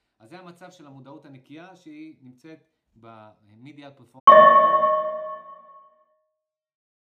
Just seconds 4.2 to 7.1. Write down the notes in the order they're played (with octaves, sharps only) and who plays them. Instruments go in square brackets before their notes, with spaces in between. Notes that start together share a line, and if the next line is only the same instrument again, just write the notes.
[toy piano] D#5 E5 C#6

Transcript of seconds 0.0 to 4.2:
אז זה המצב של המודעות הנקייה שהיא נמצאת במדיאל